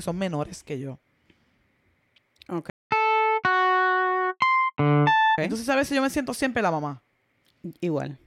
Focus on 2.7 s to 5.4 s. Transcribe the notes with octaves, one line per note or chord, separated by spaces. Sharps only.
A4
F#4
C6
D3
A5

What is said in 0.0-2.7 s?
son menores que yo. Ok.